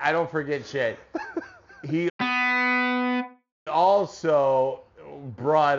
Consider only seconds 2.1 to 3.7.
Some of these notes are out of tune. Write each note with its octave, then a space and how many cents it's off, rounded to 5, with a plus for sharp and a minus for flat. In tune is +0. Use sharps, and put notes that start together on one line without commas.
B3 +15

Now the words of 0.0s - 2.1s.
I don't forget shit. He